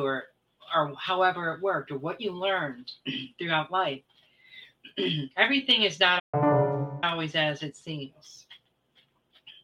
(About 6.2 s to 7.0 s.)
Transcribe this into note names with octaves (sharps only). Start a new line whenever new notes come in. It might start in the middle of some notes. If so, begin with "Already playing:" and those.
D3
D4
C#3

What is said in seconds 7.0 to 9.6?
always as it seems.